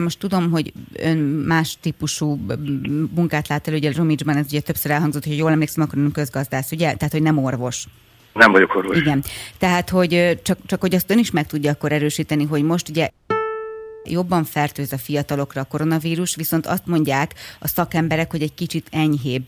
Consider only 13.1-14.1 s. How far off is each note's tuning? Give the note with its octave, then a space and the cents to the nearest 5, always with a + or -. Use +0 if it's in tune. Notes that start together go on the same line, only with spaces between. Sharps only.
A4 +0